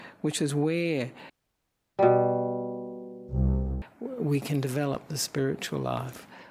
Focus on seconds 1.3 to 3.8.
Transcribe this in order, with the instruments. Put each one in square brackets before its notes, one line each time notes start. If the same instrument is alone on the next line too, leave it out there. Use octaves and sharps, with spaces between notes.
[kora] B2 G3
[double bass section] C2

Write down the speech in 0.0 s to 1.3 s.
which is where